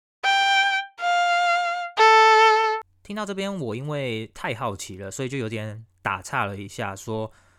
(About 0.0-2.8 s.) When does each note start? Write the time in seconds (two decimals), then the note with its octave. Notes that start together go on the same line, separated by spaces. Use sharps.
0.24 G5
1.01 F5
1.98 A4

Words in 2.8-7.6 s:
听到这边，我因为太好奇了，所以就有点打岔了一下，说